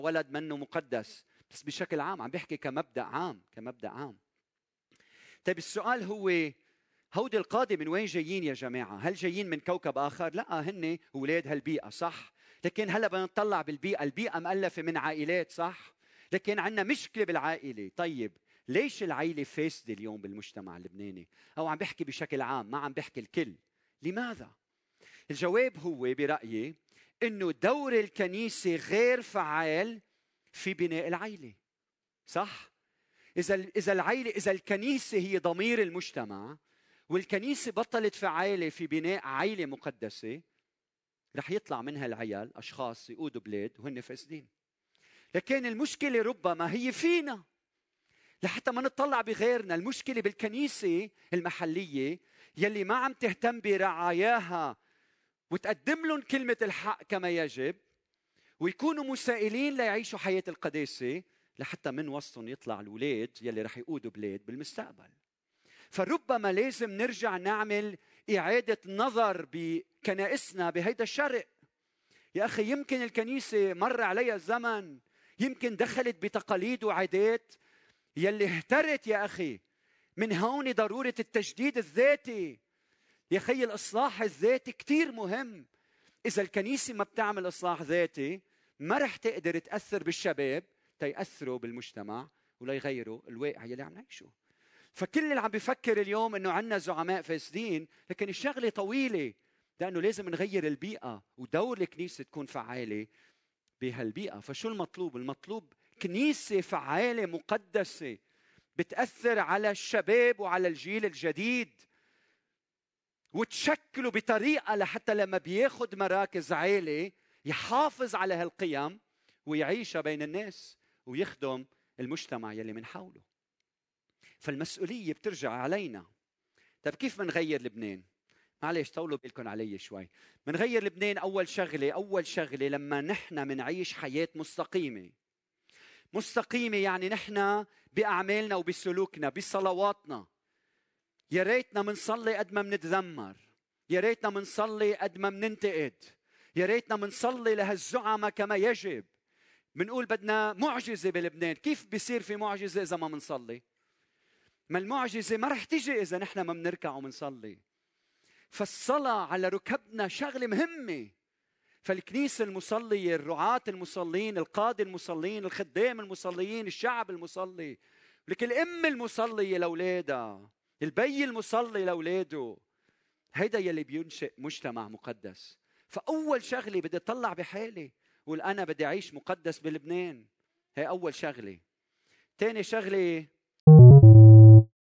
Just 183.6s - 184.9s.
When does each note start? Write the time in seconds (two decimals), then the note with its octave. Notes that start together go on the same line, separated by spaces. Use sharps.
183.67 D#3
183.79 B2
183.91 C#3
184.02 A2
184.14 A2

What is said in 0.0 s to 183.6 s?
ولد منه مقدس. بس بشكل عام عم بيحكي كمبدأ عام كمبدأ عام طيب السؤال هو هودي القادة من وين جايين يا جماعة؟ هل جايين من كوكب آخر؟ لا هن أولاد هالبيئة صح لكن هلأ بدنا نطلع بالبيئة البيئة مؤلفة من عائلات صح لكن عندنا مشكلة بالعائلة طيب ليش العائلة فاسدة اليوم بالمجتمع اللبناني أو عم بحكي بشكل عام ما عم بحكي الكل لماذا؟ الجواب هو برأيي إنه دور الكنيسة غير فعال في بناء العيلة صح؟ إذا إذا العيلة إذا الكنيسة هي ضمير المجتمع والكنيسة بطلت فعالة في بناء عيلة مقدسة رح يطلع منها العيال أشخاص يقودوا بلاد وهن فاسدين. لكن المشكلة ربما هي فينا. لحتى ما نطلع بغيرنا المشكلة بالكنيسة المحلية يلي ما عم تهتم برعاياها وتقدم لهم كلمة الحق كما يجب ويكونوا مسائلين ليعيشوا حياة القداسة لحتى من وسطهم يطلع الأولاد يلي رح يقودوا بلاد بالمستقبل. فربما لازم نرجع نعمل إعادة نظر بكنائسنا بهيدا الشرق. يا أخي يمكن الكنيسة مر عليها الزمن يمكن دخلت بتقاليد وعادات يلي اهترت يا أخي من هون ضرورة التجديد الذاتي. يا خي الإصلاح الذاتي كثير مهم. إذا الكنيسة ما بتعمل إصلاح ذاتي ما رح تقدر تأثر بالشباب تيأثروا بالمجتمع ولا يغيروا الواقع يلي عم نعيشه. فكل اللي عم بيفكر اليوم إنه عندنا زعماء فاسدين لكن الشغلة طويلة لأنه لازم نغير البيئة ودور الكنيسة تكون فعالة بهالبيئة. فشو المطلوب؟ المطلوب كنيسة فعالة مقدسة بتأثر على الشباب وعلى الجيل الجديد وتشكله بطريقة لحتى لما بياخذ مراكز عالي يحافظ على هالقيم ويعيشها بين الناس ويخدم المجتمع يلي من حوله. فالمسؤولية بترجع علينا. طيب كيف بنغير لبنان؟ معلش طولوا بالكم علي شوي. بنغير لبنان أول شغلة أول شغلة لما نحن منعيش حياة مستقيمة. مستقيمة يعني نحن بأعمالنا وبسلوكنا بصلواتنا. يا ريتنا منصلي قد ما منتذمر. يا ريتنا منصلي قد ما مننتقد. يا ريتنا منصلي لهالزعماء كما يجب. منقول بدنا معجزة بلبنان. كيف بيصير في معجزة إذا ما منصلي؟ ما المعجزة ما رح تيجي إذا نحن ما بنركع ومنصلي. فالصلاة على ركبنا شغلة مهمة. فالكنيسة المصلية الرعاة المصلين القادة المصلين الخدام المصليين الشعب المصلي. لك الأم المصلية لأولادها. البي المصلي لأولاده. هيدا يلي بينشئ مجتمع مقدس. فأول شغله بدي أطلع بحالي قول أنا بدي أعيش مقدس بلبنان. هي أول شغله ثاني شغله